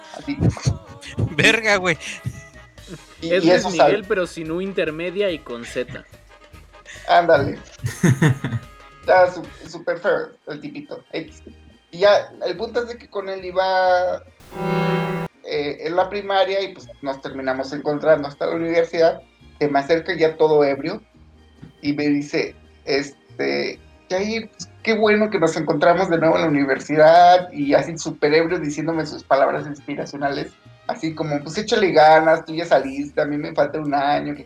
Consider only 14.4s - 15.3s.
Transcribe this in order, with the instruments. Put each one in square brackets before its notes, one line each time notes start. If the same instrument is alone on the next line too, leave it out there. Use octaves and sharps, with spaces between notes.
[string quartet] E3 F#3 G3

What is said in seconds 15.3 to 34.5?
eh, en la primaria y pues nos terminamos encontrando hasta la universidad. Se me acerca ya todo ebrio y me dice, este, Jair, pues, qué bueno que nos encontramos de nuevo en la universidad y así súper ebrio diciéndome sus palabras inspiracionales. Así como, pues échale ganas, tú ya saliste, a mí me falta un año, que